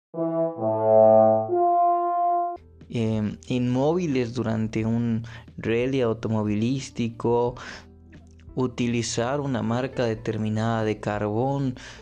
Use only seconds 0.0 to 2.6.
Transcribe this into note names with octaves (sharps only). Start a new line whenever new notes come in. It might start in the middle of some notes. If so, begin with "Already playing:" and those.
E3
A2
F4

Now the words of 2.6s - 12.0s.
em, inmóviles durante un rally automovilístico, utilizar una marca determinada de carbón